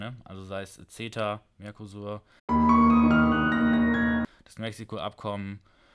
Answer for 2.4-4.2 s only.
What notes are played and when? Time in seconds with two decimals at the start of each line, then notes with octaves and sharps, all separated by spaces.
2.49 D#2 B5
2.69 C#6
2.77 A#3
2.90 D#6
3.03 D#3
3.11 F6
3.32 D#2 F#6
3.52 A#6
3.59 D#2
3.73 A#6
3.87 A#3
3.94 G#6